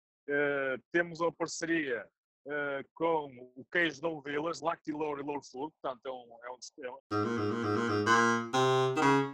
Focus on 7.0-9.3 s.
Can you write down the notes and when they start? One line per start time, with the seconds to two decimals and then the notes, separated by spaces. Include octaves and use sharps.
7.11 G#2
7.24 A#2
7.37 G#2
7.51 A#2
7.63 G#2
7.76 A#2
7.88 G#2
8.06 A#2
8.54 C3
8.96 D#3
9.02 C#3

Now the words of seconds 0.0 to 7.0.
Uh, temos uma parceria uh, com o queijo da Ovilas, Lactilor e Low Food, portanto é, um, é, um,